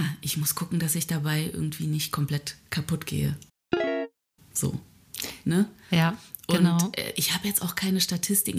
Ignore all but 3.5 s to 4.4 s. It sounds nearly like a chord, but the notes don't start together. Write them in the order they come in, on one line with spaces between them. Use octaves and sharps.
F4 G#4 E5 C#4 A#4